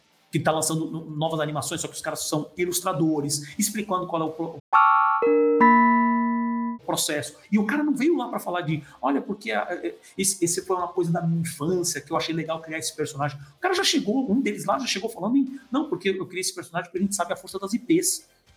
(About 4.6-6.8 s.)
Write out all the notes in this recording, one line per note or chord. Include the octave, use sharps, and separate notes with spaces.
G5 A5 C#6 D6 E6 F6
D4 A#4
A#3 B5 A6 B6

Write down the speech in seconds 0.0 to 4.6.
que está lançando novas animações, só que os caras são ilustradores, explicando qual é o,